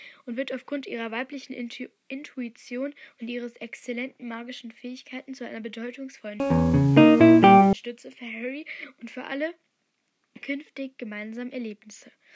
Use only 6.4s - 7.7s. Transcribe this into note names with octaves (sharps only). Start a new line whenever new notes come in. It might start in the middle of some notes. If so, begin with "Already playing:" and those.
Already playing: C#4
E2
C#3
A#3 D#4
A#2 E4
G3 G4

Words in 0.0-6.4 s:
und wird aufgrund ihrer weiblichen Intu Intuition und ihres exzellenten magischen Fähigkeiten zu einer bedeutungsvollen